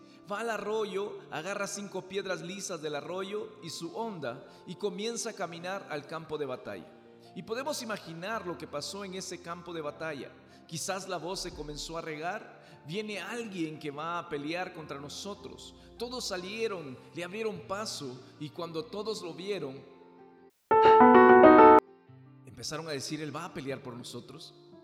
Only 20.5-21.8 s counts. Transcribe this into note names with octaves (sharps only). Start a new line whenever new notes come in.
A4
A4
B3
F#4
F#4
D#4
A4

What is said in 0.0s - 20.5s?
Va al arroyo, agarra cinco piedras lisas del arroyo y su onda y comienza a caminar al campo de batalla. Y podemos imaginar lo que pasó en ese campo de batalla. Quizás la voz se comenzó a regar, viene alguien que va a pelear contra nosotros. Todos salieron, le abrieron paso y cuando todos lo vieron,